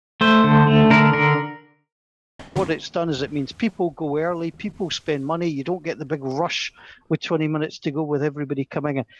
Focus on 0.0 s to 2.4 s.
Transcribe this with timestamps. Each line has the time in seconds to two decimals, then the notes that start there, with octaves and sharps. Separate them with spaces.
0.21 A3 C5
0.44 D3
0.67 A3
0.90 D3 A#4
1.13 D3 A#4